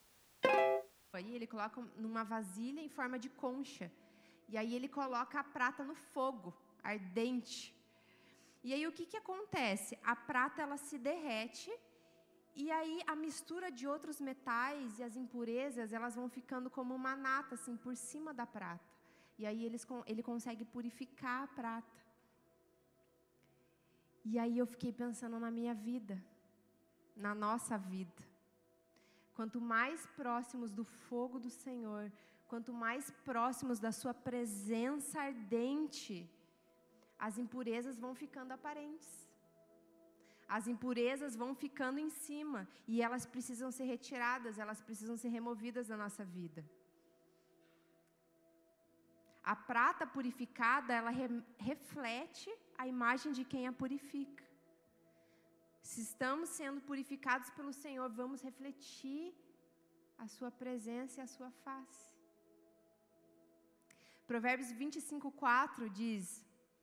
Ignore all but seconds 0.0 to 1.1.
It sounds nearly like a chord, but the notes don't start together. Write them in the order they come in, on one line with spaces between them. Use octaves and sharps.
C5 G#5 G4 E5